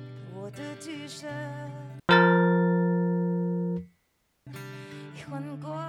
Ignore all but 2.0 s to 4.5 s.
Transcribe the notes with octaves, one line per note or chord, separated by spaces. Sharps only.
F3 A#4 A6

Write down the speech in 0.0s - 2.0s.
我的替身